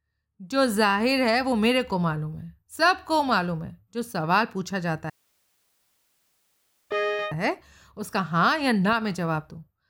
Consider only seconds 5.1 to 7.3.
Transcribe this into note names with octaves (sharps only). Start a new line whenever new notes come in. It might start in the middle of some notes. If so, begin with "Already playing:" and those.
G#4 D#5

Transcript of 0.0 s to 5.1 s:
जो ज़ाहिर है वो मेरे को मालूम है। सबको मालूम है, जो सवाल पूछा जाता